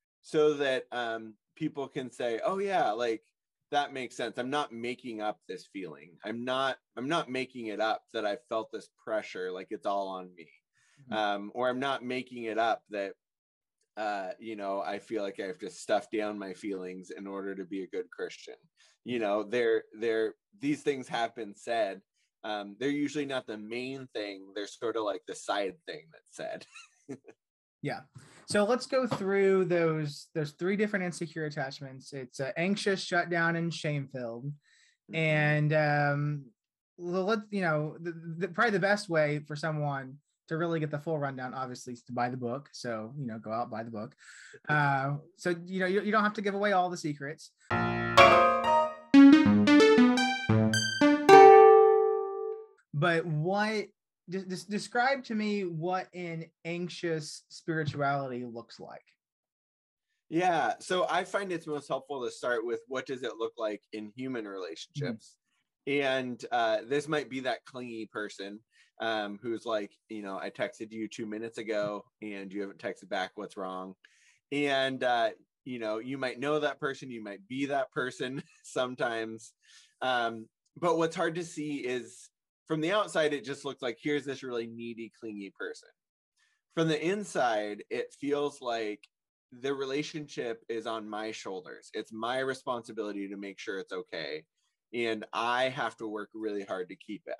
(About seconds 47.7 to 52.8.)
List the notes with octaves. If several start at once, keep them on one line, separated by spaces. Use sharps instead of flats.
A#1
C#2 A#3 C#5 E5 D7
C5 D#6
D#5 A#5
C#4
D#4
G#2
D4
A4
B3
G5
A2
G6
D4
G4 A4